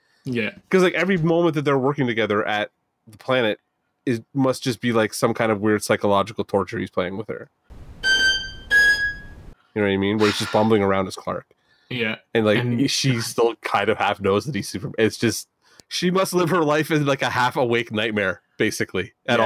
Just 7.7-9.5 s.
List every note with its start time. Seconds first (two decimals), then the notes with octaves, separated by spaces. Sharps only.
8.05 G6
8.71 G#6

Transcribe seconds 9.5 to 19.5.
You know what I mean? Where he's just bumbling around as Clark yeah. and like And- she still kind of half knows that he's super. It's just she must live her life in like a half awake nightmare, basically at Yeah.